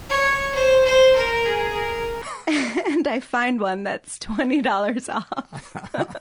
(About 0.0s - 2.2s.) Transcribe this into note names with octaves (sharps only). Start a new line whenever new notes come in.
C#5
C5
C5
A#4
G#4
A#4